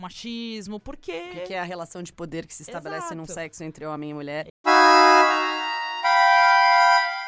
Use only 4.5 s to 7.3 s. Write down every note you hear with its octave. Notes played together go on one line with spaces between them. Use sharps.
D#4 F#4 F5 G#5 B5 E6
A#5
F5 G5 B5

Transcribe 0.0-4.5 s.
machismo, porque O que, que é a relação de poder que se estabelece Exato. num sexo entre homem e mulher.